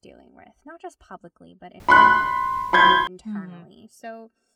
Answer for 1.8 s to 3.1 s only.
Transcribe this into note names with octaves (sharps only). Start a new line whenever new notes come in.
B5 C6 F#6
B5 C6 G6 G#6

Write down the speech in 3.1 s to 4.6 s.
internally. So